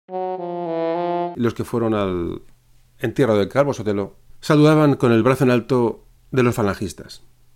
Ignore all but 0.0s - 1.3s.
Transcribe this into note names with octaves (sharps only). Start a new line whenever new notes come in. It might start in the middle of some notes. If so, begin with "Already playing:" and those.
F#3
F3
E3
F3